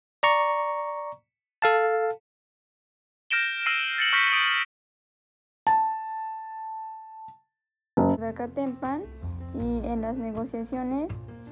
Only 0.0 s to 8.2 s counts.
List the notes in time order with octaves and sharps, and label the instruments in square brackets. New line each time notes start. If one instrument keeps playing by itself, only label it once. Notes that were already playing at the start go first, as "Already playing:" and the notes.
[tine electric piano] D5 A#5 C#6
A4 F5 A5
[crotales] F6 G6 A#6 D7 E7 G7
E6 F6 A#6 C7 D#7
A6 C#7 F#7
C#6 F6 G6 A#6 B6 C#7
D#6 G6 D7
[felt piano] A5
F#1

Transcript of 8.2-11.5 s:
de Acatempan y en las negociaciones